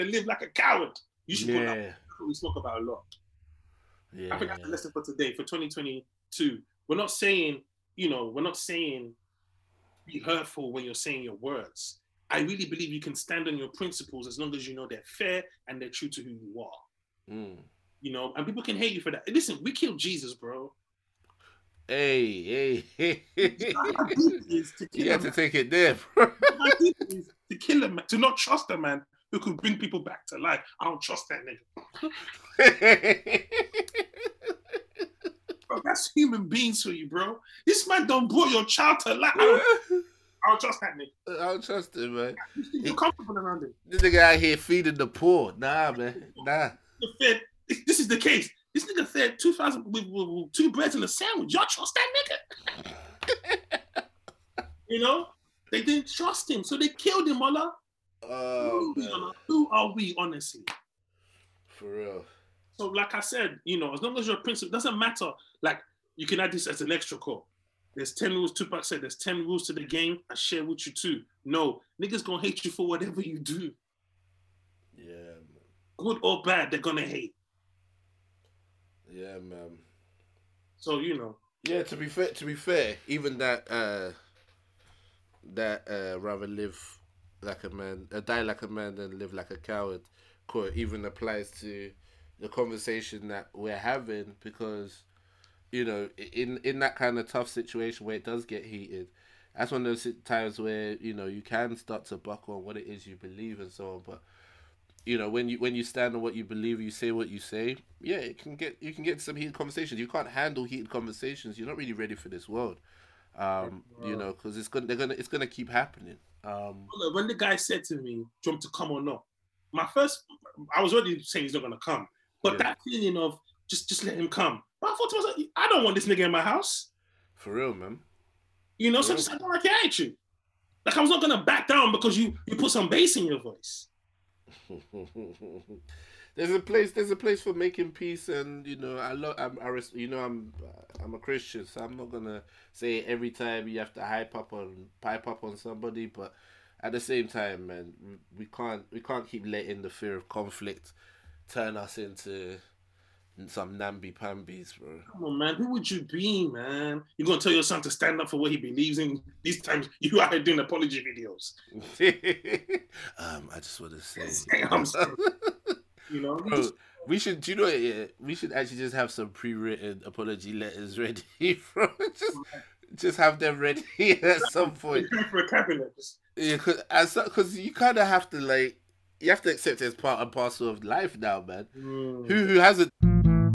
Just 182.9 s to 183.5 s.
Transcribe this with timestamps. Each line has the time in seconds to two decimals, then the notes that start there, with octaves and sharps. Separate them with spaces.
183.02 A1 F3
183.24 A2 E3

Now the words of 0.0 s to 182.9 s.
to live like a coward. You should put that. yeah, we spoke about a lot. I think that's the lesson for today, for 2022. We're not saying, you know, we're not saying be hurtful when you're saying your words. I really believe you can stand on your principles as long as you know they're fair and they're true to who you are. Mm. You know, and people can hate you for that. Listen, we killed Jesus, bro. Hey, hey, hey. How deep to kill you had to take it there, bro. How deep it is to kill a man, to not trust a man who could bring people back to life. I don't trust that nigga. Bro, that's human beings for you, bro. This man don't brought your child to life. I don't, trust that nigga. I don't trust him, man. You comfortable around him. This nigga out here feeding the poor. Nah, man. Nah. The fed, this is the case. This nigga fed 2,000 with, with, with two breads and a sandwich. Y'all trust that nigga? you know? They didn't trust him, so they killed him, Ola. Oh, Who, are we, Who are we, honestly? For real. So, like I said, you know, as long as you're a principal, it doesn't matter. Like, you can add this as an extra call. There's 10 rules. Tupac said there's 10 rules to the game. I share with you too. No, niggas gonna hate you for whatever you do. Yeah, man. Good or bad, they're gonna hate. Yeah, man. So, you know, Yeah, to be fair, to be fair, even that uh that uh rather live like a man, uh, die like a man than live like a coward quote even applies to the conversation that we're having because you know in in that kind of tough situation where it does get heated that's one of those times where you know you can start to buckle on what it is you believe and so on but you know when you when you stand on what you believe you say what you say yeah it can get you can get some heated conversations you can't handle heated conversations you're not really ready for this world um you know because it's gonna they're gonna it's gonna keep happening um when the guy said to me, "Do you want to come or not?" My first, I was already saying he's not gonna come, but Yeah. that feeling of just just let him come. But I thought to myself, I don't want this nigga in my house. for real man You know, so Yeah. just I don't like your attitude. Like I was not gonna back down because you you put some bass in your voice. there's a place there's a place for making peace and you know i love i'm I res- you know i'm i'm a christian so i'm not gonna say every time you have to hype up on pipe up on somebody but at the same time man we can't we can't keep letting the fear of conflict turn us into some namby pambies bro Come on, man. Who would you be, man? You're gonna tell your son to stand up for what he believes in. These times you are doing apology videos. um i just want to say I'm sorry. You know, Bro, we should. Do you know? Yeah, we should actually just have some pre-written apology letters ready. Bro. Just, just have them ready at some point. for a cabinet. Yeah, cause because you kind of have to like, you have to accept it as part and parcel of life now, man. Mm. Who who hasn't